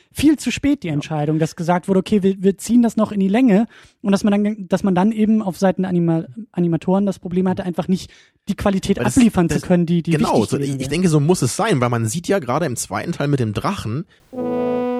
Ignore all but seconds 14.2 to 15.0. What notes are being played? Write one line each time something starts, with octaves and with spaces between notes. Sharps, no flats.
A2 E3 B3